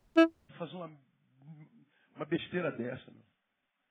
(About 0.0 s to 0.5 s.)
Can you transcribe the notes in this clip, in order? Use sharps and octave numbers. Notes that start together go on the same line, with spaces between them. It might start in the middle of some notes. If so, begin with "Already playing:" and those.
E4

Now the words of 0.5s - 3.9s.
para fazer uma, uma besteira dessa? Meu?